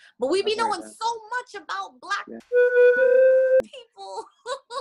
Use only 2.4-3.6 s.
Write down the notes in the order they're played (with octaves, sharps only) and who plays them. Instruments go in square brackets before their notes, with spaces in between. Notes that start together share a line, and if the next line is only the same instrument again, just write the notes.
[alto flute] B4
B4
C5